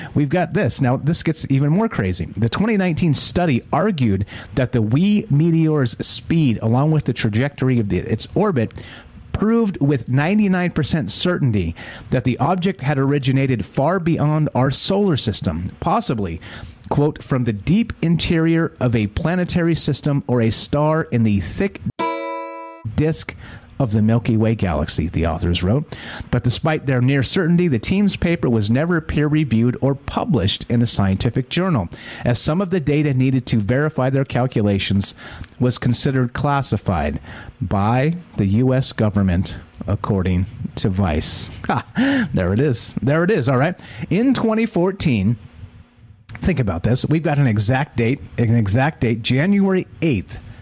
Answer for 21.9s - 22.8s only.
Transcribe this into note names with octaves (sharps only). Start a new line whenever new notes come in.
E4 A#4 C#5 B5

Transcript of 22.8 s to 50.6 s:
disk of the Milky Way galaxy, the authors wrote. But despite their near certainty, the team's paper was never peer reviewed or published in a scientific journal, as some of the data needed to verify their calculations was considered classified by the U.S. government, according to Vice. Ha, there it is. There it is. All right. In 2014, think about this. We've got an exact date, an exact date, January 8th,